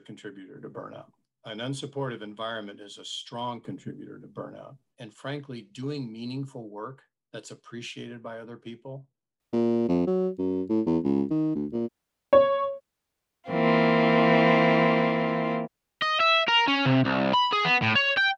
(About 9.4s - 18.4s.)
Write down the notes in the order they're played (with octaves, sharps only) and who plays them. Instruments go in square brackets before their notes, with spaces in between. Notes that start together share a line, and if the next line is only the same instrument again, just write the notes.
[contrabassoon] A#2
F2
F#3
F#2
A2
E2
C#2
D#3
D2
A#2
[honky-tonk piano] C#5
[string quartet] E3 A#3 C4 F4
[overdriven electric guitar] D#5
E5
A#4
C#4
C3
C2
B5
G#4
B3
A2
C#5
G5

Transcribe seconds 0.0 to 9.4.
contributor to burnout. An unsupportive environment is a strong contributor to burnout. And frankly, doing meaningful work that's appreciated by other people